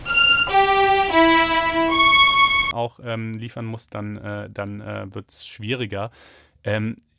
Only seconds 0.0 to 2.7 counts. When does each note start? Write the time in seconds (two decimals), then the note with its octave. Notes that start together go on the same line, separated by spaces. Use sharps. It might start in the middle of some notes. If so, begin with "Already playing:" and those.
0.10 F6
0.51 G4
1.12 E4
1.92 C#6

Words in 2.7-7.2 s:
auch ähm, liefern musst, dann, äh, dann äh, wird es schwieriger. Ähm,